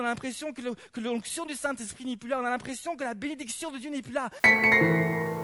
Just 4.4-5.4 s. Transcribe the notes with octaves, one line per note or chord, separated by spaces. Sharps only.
A3 B6 C#7
A3 C#7
A#6 C7
E3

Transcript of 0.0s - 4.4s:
On a l'impression que l'onction du Saint-Esprit n'est plus là. On a l'impression que la bénédiction de Dieu n'est plus là.